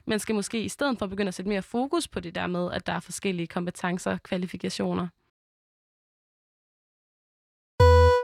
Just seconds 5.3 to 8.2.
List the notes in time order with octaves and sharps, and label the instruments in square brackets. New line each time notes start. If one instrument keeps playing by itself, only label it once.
[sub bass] E2 [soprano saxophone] B4